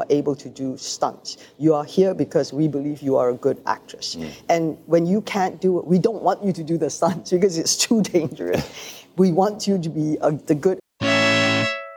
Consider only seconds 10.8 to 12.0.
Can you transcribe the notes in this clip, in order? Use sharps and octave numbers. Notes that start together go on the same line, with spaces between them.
A2 C#4 C#5 E5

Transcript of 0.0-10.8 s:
are able to do stunts. You are here because we believe you are a good actress. Mm. And when you can't do it, we don't want you to do the stunts because it's too dangerous. we want you to be a, the good